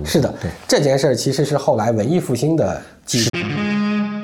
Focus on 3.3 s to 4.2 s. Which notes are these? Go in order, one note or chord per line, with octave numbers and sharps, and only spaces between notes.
F3
G#2
D3
G#3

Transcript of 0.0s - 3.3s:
是的，对，这件事儿其实是后来文艺复兴的基础。